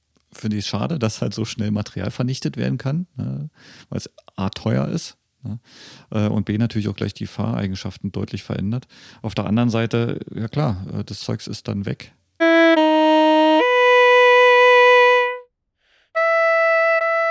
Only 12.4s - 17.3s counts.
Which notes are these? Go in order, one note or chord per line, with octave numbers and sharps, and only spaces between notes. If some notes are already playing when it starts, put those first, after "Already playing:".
Already playing: E4
D#4
B4
E5
E5